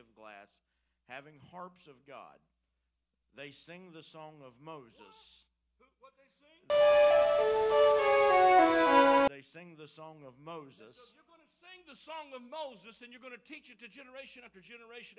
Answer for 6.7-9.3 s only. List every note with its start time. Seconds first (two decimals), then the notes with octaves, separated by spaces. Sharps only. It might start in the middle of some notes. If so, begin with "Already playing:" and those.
Already playing: D5
6.82 G#5
7.11 E5
7.41 A4
7.71 D5
8.00 G#4 C#5
8.30 F#4
8.59 E4 B4
8.89 C#4